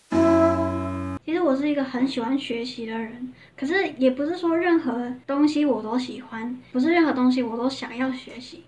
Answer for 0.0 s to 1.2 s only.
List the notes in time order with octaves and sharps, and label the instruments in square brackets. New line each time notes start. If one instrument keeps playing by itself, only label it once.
[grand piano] F#2 [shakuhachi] E4